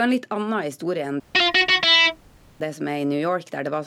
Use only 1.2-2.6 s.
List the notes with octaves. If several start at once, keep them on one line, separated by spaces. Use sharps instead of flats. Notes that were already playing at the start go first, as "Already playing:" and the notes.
F#4
F4
F#4
F#4
E4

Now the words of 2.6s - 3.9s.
det som er i New York, der det var